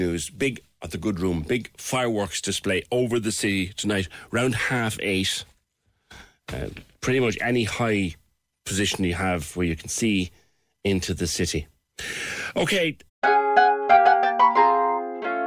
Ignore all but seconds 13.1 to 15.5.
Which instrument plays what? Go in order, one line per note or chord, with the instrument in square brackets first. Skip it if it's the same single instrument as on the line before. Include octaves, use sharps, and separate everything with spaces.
[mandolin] C#4 E4 G#4 F#5 G#5
F#5 G#5
A#3 D#4 G4 F5 G5
F#5 G#5
G5 A5
B5 C#6
C4 F4 G#4 A#5 C6
A3 C#4 F4